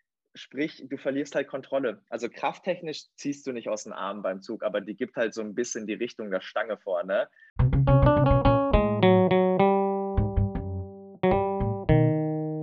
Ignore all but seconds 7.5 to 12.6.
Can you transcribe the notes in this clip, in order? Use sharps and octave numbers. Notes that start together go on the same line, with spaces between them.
B2
C#3
C3 C#4
B2
D4
C3
B2 C#4
A#2 C#4
A2 G#3
F#3
F#3
G3
G#2
G2
F#2
F#3
G2 G3
A2
B2 D#3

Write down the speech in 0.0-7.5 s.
Sprich, du verlierst halt Kontrolle. Also krafttechnisch ziehst du nicht aus den Armen beim Zug, aber die gibt halt so ein bisschen die Richtung der Stange vorne.